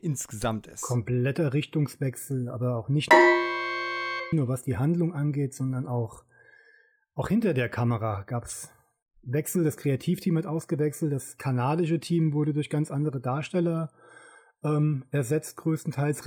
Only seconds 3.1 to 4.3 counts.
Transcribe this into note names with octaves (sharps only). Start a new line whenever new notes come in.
F4 C5 D#5 B5 C#6